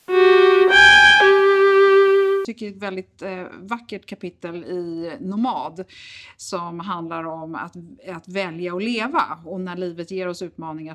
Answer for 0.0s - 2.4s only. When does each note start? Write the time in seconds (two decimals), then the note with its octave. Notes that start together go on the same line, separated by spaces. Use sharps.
0.11 F#4 G4
0.70 G5 G#5
1.23 G4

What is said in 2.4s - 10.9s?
tycker det är ett väldigt eh, vackert kapitel i Nomad som handlar om att, att välja och leva. Och när livet ger oss utmaningar